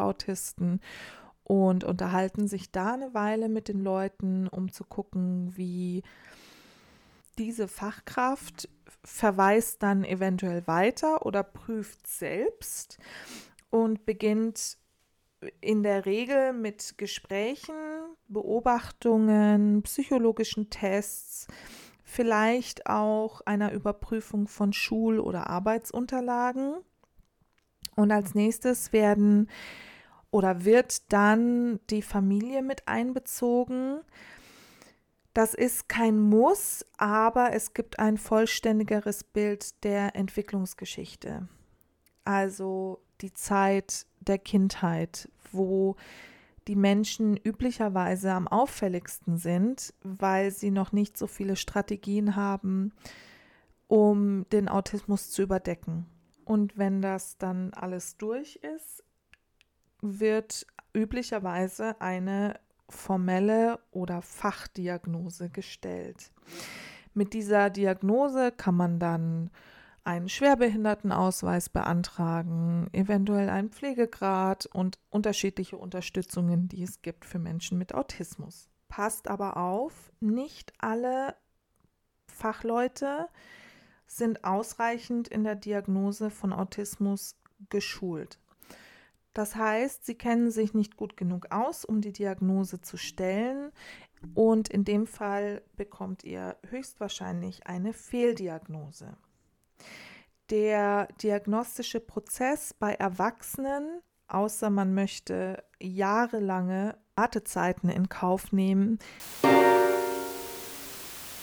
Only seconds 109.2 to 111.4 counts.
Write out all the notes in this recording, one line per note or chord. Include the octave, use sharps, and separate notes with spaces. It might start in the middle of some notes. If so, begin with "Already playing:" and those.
C#4 F#4 G4 A#4 D5 F5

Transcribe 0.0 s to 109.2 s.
Autisten und unterhalten sich da eine Weile mit den Leuten, um zu gucken, wie diese Fachkraft verweist dann eventuell weiter oder prüft selbst und beginnt in der Regel mit Gesprächen, Beobachtungen, psychologischen Tests, vielleicht auch einer Überprüfung von Schul- oder Arbeitsunterlagen. Und als nächstes werden oder wird dann die Familie mit einbezogen. Das ist kein Muss, aber es gibt ein vollständigeres Bild der Entwicklungsgeschichte. Also die Zeit der Kindheit, wo die Menschen üblicherweise am auffälligsten sind, weil sie noch nicht so viele Strategien haben, um den Autismus zu überdecken. Und wenn das dann alles durch ist, wird üblicherweise eine formelle oder Fachdiagnose gestellt. Mit dieser Diagnose kann man dann einen Schwerbehindertenausweis beantragen, eventuell einen Pflegegrad und unterschiedliche Unterstützungen, die es gibt für Menschen mit Autismus. Passt aber auf, nicht alle Fachleute sind ausreichend in der Diagnose von Autismus geschult. Das heißt, sie kennen sich nicht gut genug aus, um die Diagnose zu stellen und in dem Fall bekommt ihr höchstwahrscheinlich eine Fehldiagnose. Der diagnostische Prozess bei Erwachsenen, außer man möchte jahrelange Wartezeiten in Kauf nehmen,